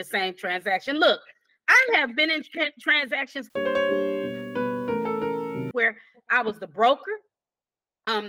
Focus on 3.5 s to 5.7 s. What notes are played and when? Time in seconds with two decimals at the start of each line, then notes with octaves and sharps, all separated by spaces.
3.55 G3 A#3 D4 G4 C#5
3.65 C5
3.75 C#5
3.89 G3 A#3 D4 G4
4.22 B2 G3 B3
4.55 B2 G3 B3 B4
4.88 E3 A3 C#4 A#4
5.05 A4
5.22 E3 A3 C#4 A#4
5.55 C3 D#3 F#3